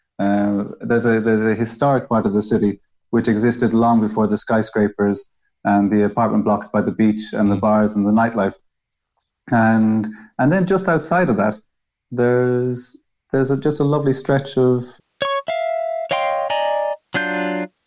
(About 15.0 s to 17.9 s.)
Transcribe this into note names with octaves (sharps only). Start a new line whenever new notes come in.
C#5 C#6
E5 F5
C#5 D#5 F5 G5 C6
D5 D#5 G#5 A#5
F#3 D4 F4 G6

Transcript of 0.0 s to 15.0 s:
uh, there's a there's a historic part of the city which existed long before the skyscrapers and the apartment blocks by the beach and the mm. bars and the nightlife. And and then just outside of that, there's there's a, just a lovely stretch of